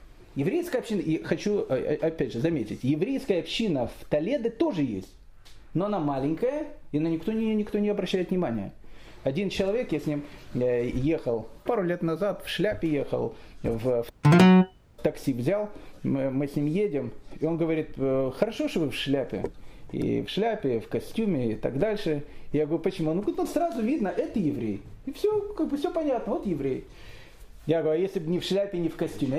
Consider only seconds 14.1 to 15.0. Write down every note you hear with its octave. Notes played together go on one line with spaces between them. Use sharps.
D3
F3
F#3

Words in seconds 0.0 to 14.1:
Еврейская община, и хочу э, э, опять же заметить, еврейская община в Толедо тоже есть, но она маленькая, и на никто не, никто не обращает внимания. Один человек, я с ним э, ехал пару лет назад, в шляпе ехал, в, в